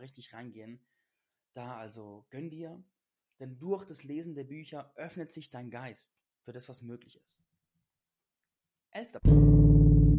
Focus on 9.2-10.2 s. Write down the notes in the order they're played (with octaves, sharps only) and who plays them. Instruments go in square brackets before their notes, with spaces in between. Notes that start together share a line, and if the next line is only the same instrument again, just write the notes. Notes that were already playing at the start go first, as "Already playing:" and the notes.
[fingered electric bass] A1 D3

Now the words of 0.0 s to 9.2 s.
richtig reingehen. Da also gönn dir, denn durch das Lesen der Bücher öffnet sich dein Geist für das, was möglich ist. Elfter